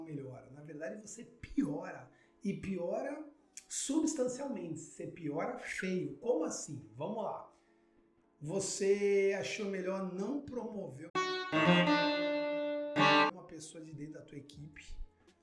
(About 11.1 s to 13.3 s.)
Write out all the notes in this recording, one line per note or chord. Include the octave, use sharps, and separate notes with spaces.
F#4
A2 D#3
F2 F3
D4
D3 G3 C#4